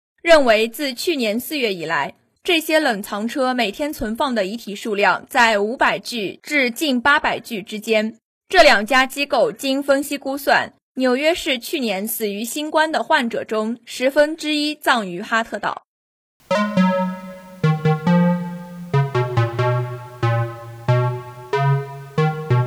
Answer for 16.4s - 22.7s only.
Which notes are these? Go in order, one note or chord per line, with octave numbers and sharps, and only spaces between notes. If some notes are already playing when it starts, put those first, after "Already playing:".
F#3
G#3
F#3
D#3
D#3
F3
C#3
B2
A#2
B2
A#2
B2
C#3
D#3
B2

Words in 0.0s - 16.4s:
认为自去年四月以来，这些冷藏车每天存放的遗体数量在五百具至近八百具之间。这两家机构经分析估算。纽约市去年死于新冠的患者中，十分之一葬于哈特岛。